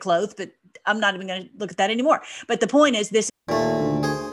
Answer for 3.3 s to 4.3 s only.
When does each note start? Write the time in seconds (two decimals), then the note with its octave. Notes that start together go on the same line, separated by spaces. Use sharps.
3.49 D#2 A#2 A3
3.80 D2
4.03 G#4 C5